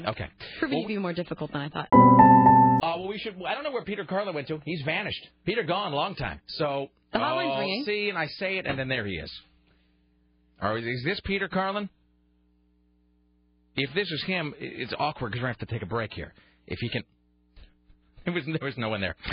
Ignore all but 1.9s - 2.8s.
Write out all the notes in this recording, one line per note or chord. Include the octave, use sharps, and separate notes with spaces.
B2 G3 C4 B5
A5
A5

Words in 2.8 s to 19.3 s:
Uh, well, we should. I don't know where Peter Carlin went to. He's vanished. Peter gone a long time. So The hotline's oh, ringing. See, and I say it, and then there he is. Or is this Peter Carlin? if this is him, it's awkward because we're going to have to take a break here. If he can. There was, there was no one there.